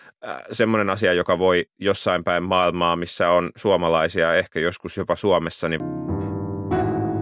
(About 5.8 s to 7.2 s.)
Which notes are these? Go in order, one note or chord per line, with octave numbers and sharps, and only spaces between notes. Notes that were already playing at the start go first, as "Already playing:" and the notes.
Already playing: E2 C#3 F3 D#4 F4
A1 G2 D#3
A1 G#2 D#3 E4 F#4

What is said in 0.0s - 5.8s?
semmoinen asia, joka voi jossain päin maailmaa, missä on suomalaisia, ehkä joskus jopa Suomessa, niin